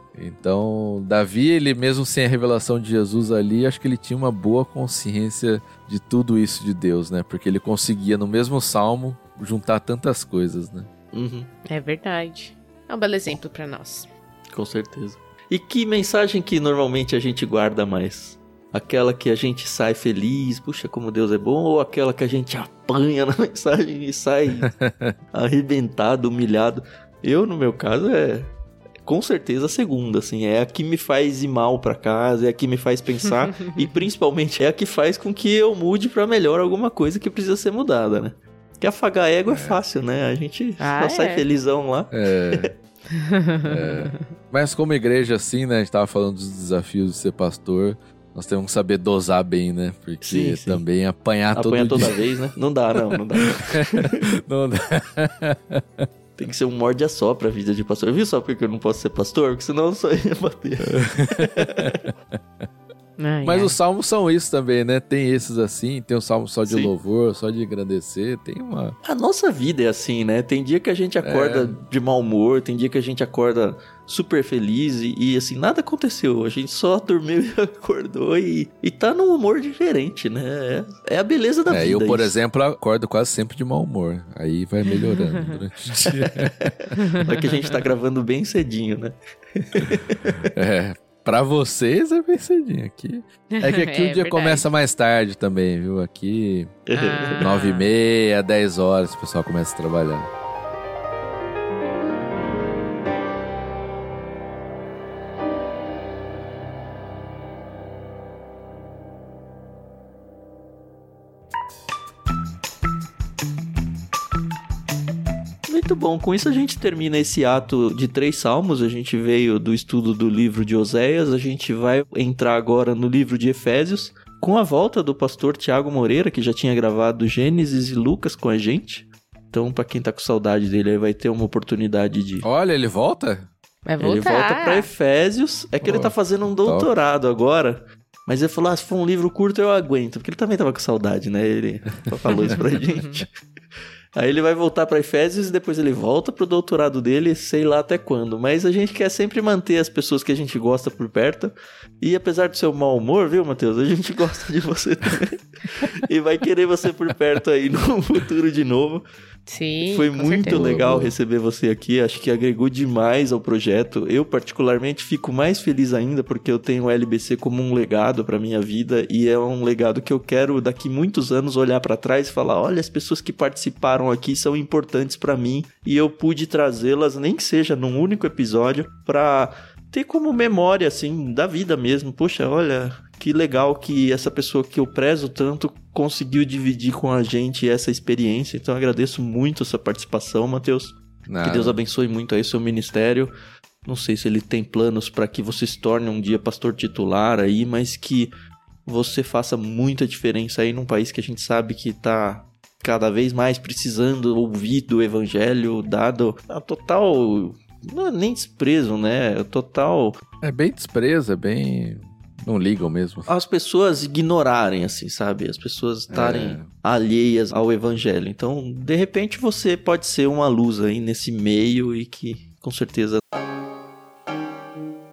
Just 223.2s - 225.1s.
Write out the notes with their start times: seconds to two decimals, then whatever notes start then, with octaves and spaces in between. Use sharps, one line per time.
223.33 C#3 G#3 C#4 G4 C#5
224.27 D#3 G3 C#4 G4
224.75 D#3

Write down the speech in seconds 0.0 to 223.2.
Então, Davi, ele mesmo sem a revelação de Jesus ali, acho que ele tinha uma boa consciência de tudo isso de Deus, né? Porque ele conseguia no mesmo salmo juntar tantas coisas, né? Uhum. É verdade. É um belo exemplo para nós. Com certeza. E que mensagem que normalmente a gente guarda mais? Aquela que a gente sai feliz, puxa, como Deus é bom, ou aquela que a gente apanha na mensagem e sai arrebentado, humilhado? Eu, no meu caso, é com certeza a segunda, assim, é a que me faz ir mal para casa, é a que me faz pensar e principalmente é a que faz com que eu mude para melhor alguma coisa que precisa ser mudada, né? Que afagar ego é, é fácil, né? A gente ah, só é. sai felizão lá. É. é. Mas como igreja, assim, né? A gente tava falando dos desafios de ser pastor. Nós temos que saber dosar bem, né? Porque sim, sim. também apanhar Apanha todo toda dia. vez, né? Não dá, não, não dá. não dá. Tem que ser um morde a só pra vida de pastor. Viu só porque eu não posso ser pastor? Porque senão eu só ia bater. Ai, Mas ai. os salmos são isso também, né? Tem esses assim, tem o um salmo só de Sim. louvor, só de agradecer, tem uma... A nossa vida é assim, né? Tem dia que a gente acorda é. de mau humor, tem dia que a gente acorda super feliz e, e, assim, nada aconteceu. A gente só dormiu e acordou e, e tá num humor diferente, né? É, é a beleza da é, vida. Eu, por isso. exemplo, acordo quase sempre de mau humor. Aí vai melhorando durante o dia. É que a gente tá gravando bem cedinho, né? é, Pra vocês é bem cedinho aqui. É que aqui é, o dia verdade. começa mais tarde também, viu? Aqui, ah. nove e meia, dez horas, o pessoal começa a trabalhar. Muito bom. Com isso a gente termina esse ato de três salmos. A gente veio do estudo do livro de Oséias, a gente vai entrar agora no livro de Efésios, com a volta do pastor Tiago Moreira, que já tinha gravado Gênesis e Lucas com a gente. Então, para quem tá com saudade dele, aí vai ter uma oportunidade de. Olha, ele volta? Vai voltar. Ele volta para Efésios. É que oh, ele tá fazendo um doutorado top. agora. Mas ele falou: ah, se for um livro curto, eu aguento. Porque ele também tava com saudade, né? Ele falou isso pra gente. Aí ele vai voltar para Efésios e depois ele volta pro doutorado dele, sei lá até quando. Mas a gente quer sempre manter as pessoas que a gente gosta por perto. E apesar do seu mau humor, viu, Matheus? A gente gosta de você também. e vai querer você por perto aí no futuro de novo. Sim. Foi muito certeza. legal receber você aqui. Acho que agregou demais ao projeto. Eu, particularmente, fico mais feliz ainda porque eu tenho o LBC como um legado para minha vida e é um legado que eu quero daqui muitos anos olhar para trás e falar: olha, as pessoas que participaram aqui são importantes para mim e eu pude trazê-las, nem que seja num único episódio, para ter como memória assim da vida mesmo. Poxa, olha, que legal que essa pessoa que eu prezo tanto conseguiu dividir com a gente essa experiência. Então agradeço muito a sua participação, Matheus. Que Deus abençoe muito aí o seu ministério. Não sei se ele tem planos para que você se torne um dia pastor titular aí, mas que você faça muita diferença aí num país que a gente sabe que tá cada vez mais precisando ouvir do evangelho, dado a total não é nem desprezo, né? É total é bem desprezo, é bem Não ligam mesmo. As pessoas ignorarem, assim, sabe? As pessoas estarem é. alheias ao evangelho. Então, de repente, você pode ser uma luz aí nesse meio e que com certeza